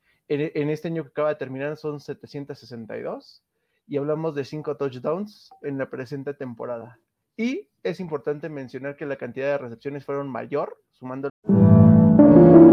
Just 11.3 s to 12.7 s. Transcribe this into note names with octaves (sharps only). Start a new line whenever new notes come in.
A1 G2 E3 G3 A3
C#2 C#3 E3 A#3 C#4 D4
F4
E4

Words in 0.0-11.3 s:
En, en, este año que acaba de terminar son 762 y hablamos de 5 touchdowns en la presente temporada. Y es importante mencionar que la cantidad de recepciones fueron mayor, sumando